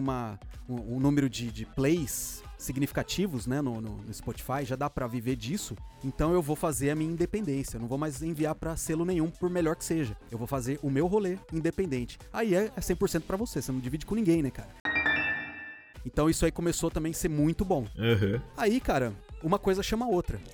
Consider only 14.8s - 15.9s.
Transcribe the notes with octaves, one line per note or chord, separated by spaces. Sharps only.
A#6
D7
A6
E7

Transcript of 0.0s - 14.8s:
uma, um, um número de, de plays significativos, né, no, no- no Spotify, já dá pra viver disso. Então eu vou fazer a minha independência, eu não vou mais enviar pra selo nenhum, por melhor que seja. Eu vou fazer o meu rolê independente. Aí é, é 100% pra você, você não divide com ninguém, né, cara?